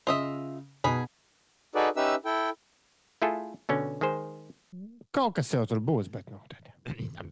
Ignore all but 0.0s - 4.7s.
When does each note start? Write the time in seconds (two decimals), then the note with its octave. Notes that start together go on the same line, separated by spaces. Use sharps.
0.07 C#3 F4 D#5 E5
0.84 B2 D#4 G#4 B5
1.75 D#4 F#4 G#4 A4 B4 D5
1.97 C#4 D#4 G4 B4 E5 E6
2.25 E4 A4 G5
3.22 A3 E4 F4 G#4 A4
3.69 B2 D3 C#4
4.01 D#3 G#3 G#4 C5